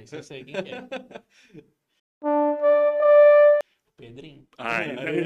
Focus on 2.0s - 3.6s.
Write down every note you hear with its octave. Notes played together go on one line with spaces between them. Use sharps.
D4
D5
D5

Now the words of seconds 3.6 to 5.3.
Pedrinho. Ai,